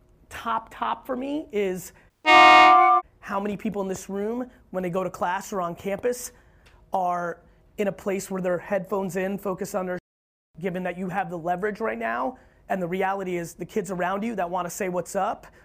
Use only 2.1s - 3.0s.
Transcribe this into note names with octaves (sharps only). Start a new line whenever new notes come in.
D#4 F4 F#5 D6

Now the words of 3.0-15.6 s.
how many people in this room, when they go to class or on campus, are in a place where they're headphones in, focus on their given that you have the leverage right now, and the reality is the kids around you that want to say what's up